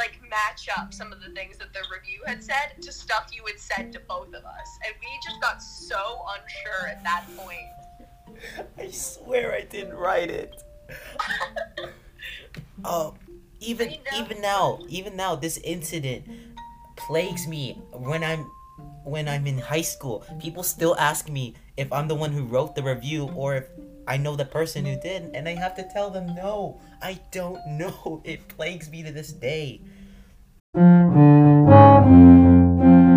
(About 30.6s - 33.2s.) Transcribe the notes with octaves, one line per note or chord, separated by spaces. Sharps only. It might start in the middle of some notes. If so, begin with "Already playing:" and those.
F3
D3
G#2 C#4
F2 C4
F3 C4